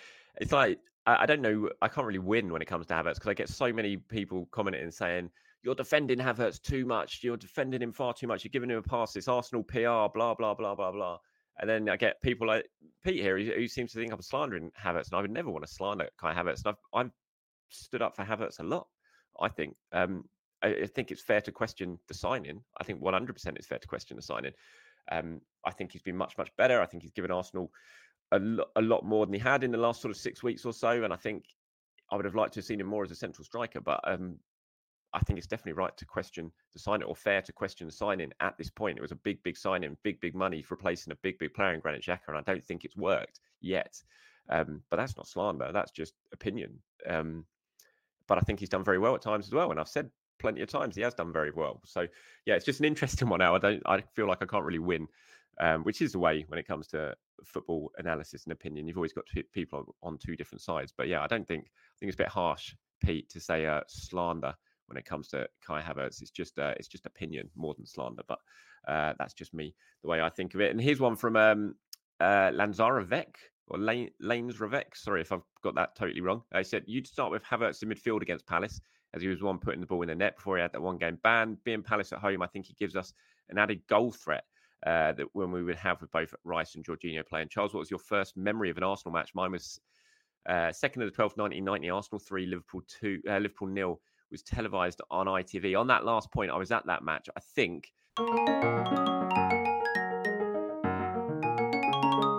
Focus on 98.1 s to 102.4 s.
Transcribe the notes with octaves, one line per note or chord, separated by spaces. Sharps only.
A#3 C#6
A#3 A#5
G#5
C#4 D#5
A#2 F#5
F#3
C#6
C#4
D#6
F#3 C#6
F#3
A#5
F#2 G#5
A#3 F#5
A#4 G#5
A#4
G#6
F#3 A#6
A#4
G#3 A#6
G#4
D#4
D#4
F#2
F#3
A#3
D#3
A#2 G#5
A#3 F#5
C#4 F#5
C#3 G#5
C#6
C#4 A#5
C#6
G#3 D#6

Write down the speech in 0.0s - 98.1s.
it's like I, I, don't know, I can't really win when it comes to Havertz because I get so many people commenting and saying you're defending Havertz too much, you're defending him far too much, you're giving him a pass, it's Arsenal PR, blah blah blah blah blah. And then I get people like Pete here who, who seems to think I'm slandering Havertz, and I would never want to slander Kai Havertz. And I've, I've stood up for Havertz a lot. I think. Um, I, I think it's fair to question the signing. I think 100% it's fair to question the signing. Um, I think he's been much, much better. I think he's given Arsenal a, lo- a lot more than he had in the last sort of six weeks or so. And I think I would have liked to have seen him more as a central striker. But um, I think it's definitely right to question the signing or fair to question the signing at this point. It was a big, big signing, big, big money for replacing a big, big player in Granit Xhaka. And I don't think it's worked yet. Um, but that's not slander. That's just opinion. Um, but I think he's done very well at times as well. And I've said plenty of times. He has done very well. So yeah, it's just an interesting one now. I don't. I feel like I can't really win, um, which is the way when it comes to football analysis and opinion. You've always got two, people on two different sides. But yeah, I don't think I think it's a bit harsh, Pete, to say uh, slander when it comes to Kai Havertz. It's just uh, it's just opinion more than slander. But uh, that's just me, the way I think of it. And here's one from um, uh, Lanzara Vec or Lanes Ravek. Sorry if I've got that totally wrong. I said you'd start with Havertz in midfield against Palace, as he was one putting the ball in the net before he had that one game ban. Being Palace at home, I think he gives us an added goal threat. Uh, that when we would have with both Rice and Jorginho playing. Charles, what was your first memory of an Arsenal match? Mine was uh, second of the 12th, 1990, Arsenal 3, Liverpool 2, uh, Liverpool nil was televised on ITV. On that last point, I was at that match. I think